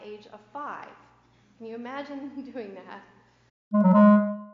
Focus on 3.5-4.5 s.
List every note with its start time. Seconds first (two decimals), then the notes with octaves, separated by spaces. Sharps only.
3.73 G#3
3.83 F#3
3.93 G#3